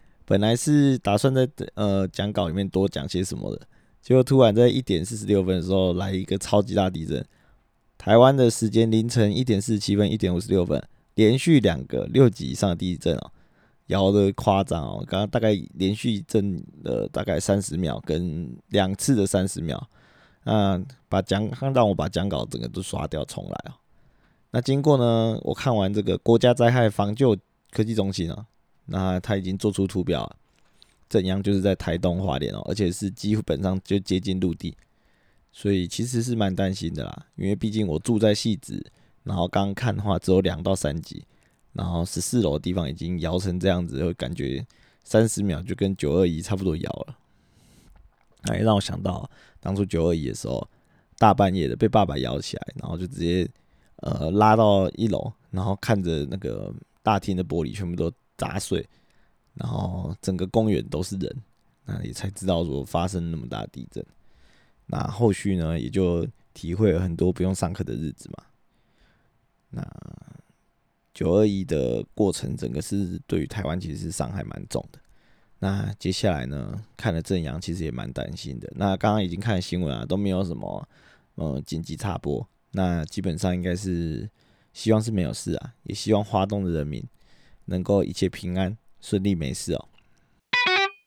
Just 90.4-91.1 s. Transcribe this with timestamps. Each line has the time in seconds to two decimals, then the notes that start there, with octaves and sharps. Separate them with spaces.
90.54 B4
90.67 F#4
90.76 G4